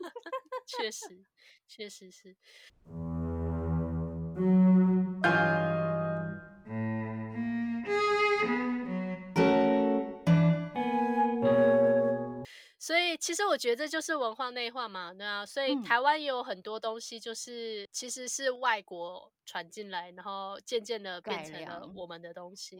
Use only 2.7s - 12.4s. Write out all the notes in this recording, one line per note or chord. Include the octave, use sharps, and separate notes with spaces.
E2
F#3
G2 E3 F#3 F4 D#5 G#5 F6 G6
A2
A#3
G#4
B3
F#3
A3 C#4 F#4 A#4
E3 D4
A#3 B3 G#5
B2 G#4 C#5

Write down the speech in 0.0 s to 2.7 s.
确实，确实是。